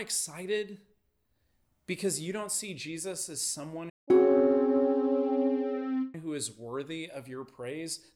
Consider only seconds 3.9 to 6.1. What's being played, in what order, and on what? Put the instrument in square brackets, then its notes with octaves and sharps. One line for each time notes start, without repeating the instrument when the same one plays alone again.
[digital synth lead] C4 [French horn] C#4 [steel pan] F#4 [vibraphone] G#4 C#5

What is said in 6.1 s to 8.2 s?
who is worthy of your praise,